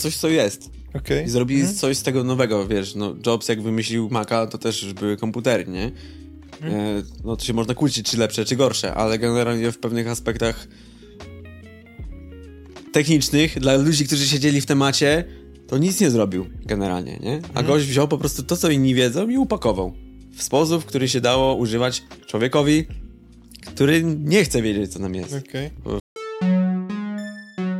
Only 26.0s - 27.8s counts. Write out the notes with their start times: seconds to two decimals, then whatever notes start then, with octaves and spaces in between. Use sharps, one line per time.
26.16 A4
26.41 F#3
26.89 G#3
27.18 A6
27.58 F#3